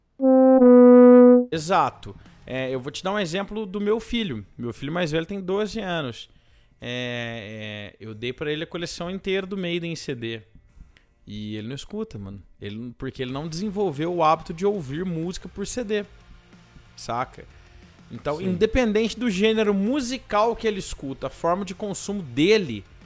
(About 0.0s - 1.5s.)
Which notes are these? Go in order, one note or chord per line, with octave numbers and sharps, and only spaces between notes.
C4
B3